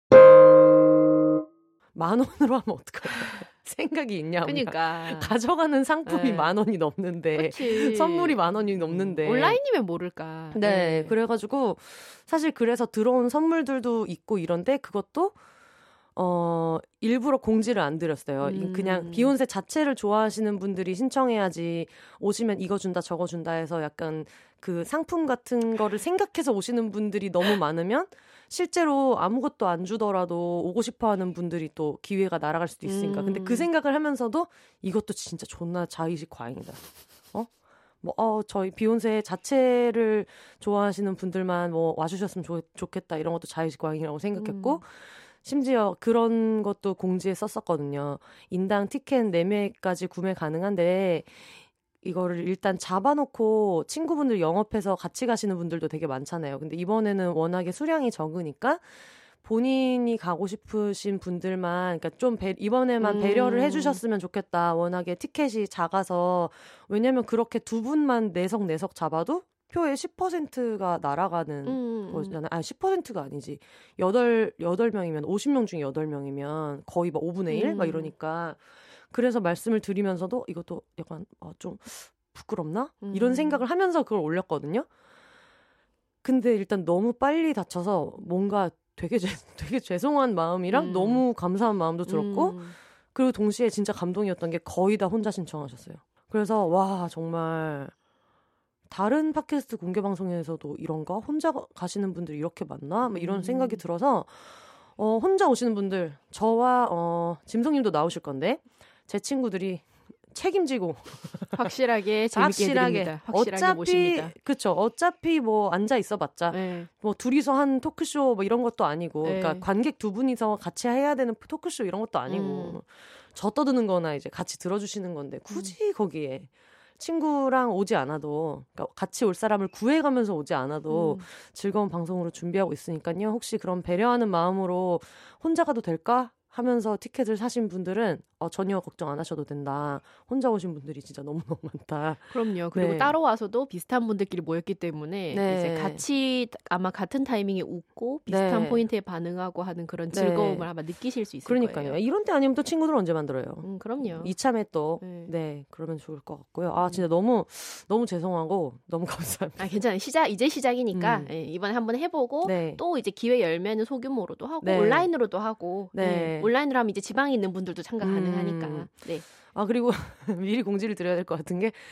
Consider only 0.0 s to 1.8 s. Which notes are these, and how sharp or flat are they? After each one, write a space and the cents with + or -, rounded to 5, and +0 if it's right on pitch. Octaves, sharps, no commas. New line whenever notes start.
D#3 +0 C5 +0